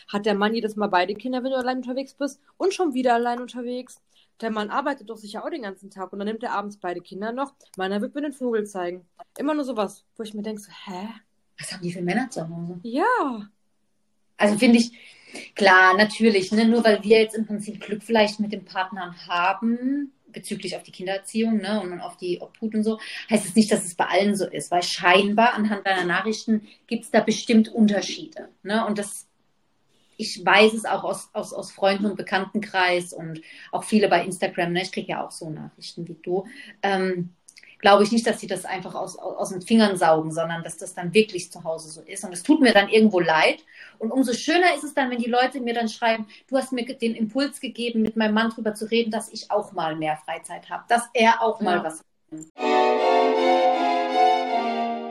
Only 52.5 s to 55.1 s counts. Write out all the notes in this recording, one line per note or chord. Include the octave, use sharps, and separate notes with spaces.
B3 D4 F#4 A4 D#5
C4 D#4 F#4 A4 F5
C4 F4 A4 F#5
C4 E4 G#4 F5
C4 F4 A4 F#5
A#3 D#4 G4 F5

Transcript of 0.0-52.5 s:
Hat der Mann jedes Mal beide Kinder, wenn du allein unterwegs bist? Und schon wieder allein unterwegs? Der Mann arbeitet doch sicher auch den ganzen Tag und dann nimmt er abends beide Kinder noch. Meiner wird mir den Vogel zeigen. Immer nur sowas, wo ich mir denke, so, hä? was haben die für Männer zu Hause? Ja. Also finde ich, klar, natürlich, ne, nur weil wir jetzt im Prinzip Glück vielleicht mit den Partnern haben, bezüglich auf die Kindererziehung ne, und auf die Obhut und so, heißt es nicht, dass es bei allen so ist, weil scheinbar anhand deiner Nachrichten gibt es da bestimmt Unterschiede. Ne? Und das, ich weiß es auch aus, aus, aus Freunden und Bekanntenkreis und auch viele bei Instagram, ne? ich kriege ja auch so Nachrichten wie du. Ähm, glaube ich nicht, dass sie das einfach aus, aus, aus den Fingern saugen, sondern dass das dann wirklich zu Hause so ist. Und es tut mir dann irgendwo leid. Und umso schöner ist es dann, wenn die Leute mir dann schreiben, du hast mir den Impuls gegeben, mit meinem Mann drüber zu reden, dass ich auch mal mehr Freizeit habe, dass er auch mal Ja. was nimmt.